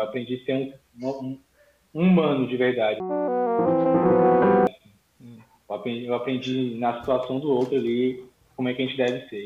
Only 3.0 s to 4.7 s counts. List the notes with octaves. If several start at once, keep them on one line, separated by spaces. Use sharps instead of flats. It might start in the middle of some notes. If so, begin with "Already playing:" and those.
Already playing: F#3
D4
B3
A#3
F3
E3 C4
C4
F3
F#3 B3
F3
F#3
G3